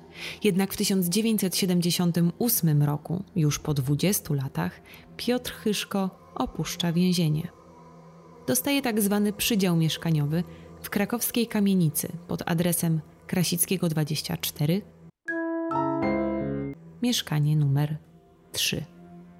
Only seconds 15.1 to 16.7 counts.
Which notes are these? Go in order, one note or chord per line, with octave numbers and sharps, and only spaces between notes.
E4 G#6
C#3 E4 A5 A#5 E6
C#2 C5 C7
C#3